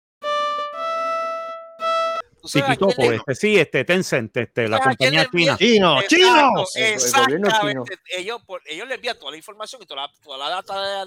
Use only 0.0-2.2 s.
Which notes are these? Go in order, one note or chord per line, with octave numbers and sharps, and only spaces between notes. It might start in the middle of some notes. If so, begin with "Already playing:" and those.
D5
E5
E5